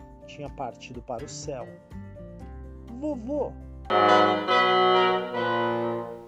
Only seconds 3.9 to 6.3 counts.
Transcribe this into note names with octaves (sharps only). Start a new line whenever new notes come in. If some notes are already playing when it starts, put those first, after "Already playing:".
Already playing: G#2 F#3
B4
B2 F#3 B4
A#4
A#2 F3 B4